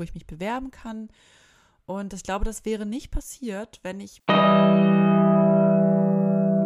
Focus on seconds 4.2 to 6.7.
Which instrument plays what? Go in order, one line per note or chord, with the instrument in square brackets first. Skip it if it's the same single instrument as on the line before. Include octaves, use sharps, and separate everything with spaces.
[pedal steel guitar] E3 G3 D#5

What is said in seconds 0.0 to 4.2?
ich mich bewerben kann. Und ich glaube, das wäre nicht passiert, wenn ich